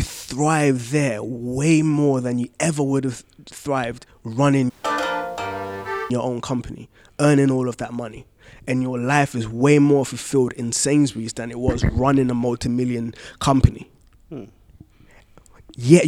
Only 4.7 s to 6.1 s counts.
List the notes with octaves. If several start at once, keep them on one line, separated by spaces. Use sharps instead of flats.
A3 D4 B4 D5
F3 A#3
G2 G3 A#3
G4 A4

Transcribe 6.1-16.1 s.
your own company, earning all of that money. And your life is way more fulfilled in Sainsbury's than it was running a multi million company. Yet